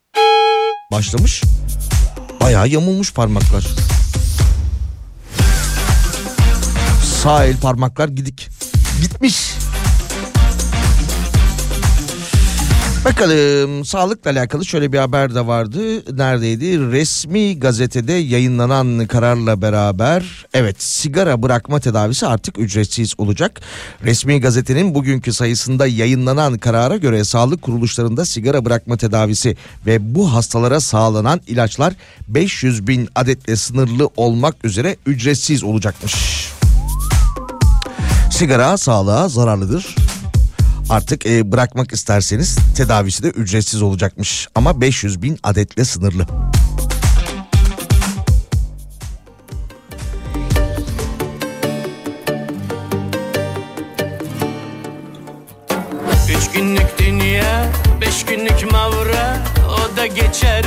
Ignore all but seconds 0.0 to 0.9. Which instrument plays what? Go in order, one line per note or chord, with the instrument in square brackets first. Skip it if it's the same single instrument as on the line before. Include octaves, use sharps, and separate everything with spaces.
[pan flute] A4 [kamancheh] G#5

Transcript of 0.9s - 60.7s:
başlamış. Bayağı yamulmuş parmaklar. Sağ el parmaklar gidik. Gitmiş. Bakalım sağlıkla alakalı şöyle bir haber de vardı. Neredeydi? Resmi gazetede yayınlanan kararla beraber evet sigara bırakma tedavisi artık ücretsiz olacak. Resmi gazetenin bugünkü sayısında yayınlanan karara göre sağlık kuruluşlarında sigara bırakma tedavisi ve bu hastalara sağlanan ilaçlar 500 bin adetle sınırlı olmak üzere ücretsiz olacakmış. Sigara sağlığa zararlıdır. Artık e, bırakmak isterseniz tedavisi de ücretsiz olacakmış ama 500 bin adetle sınırlı. Üç günlük dünya, beş günlük mavra O da geçer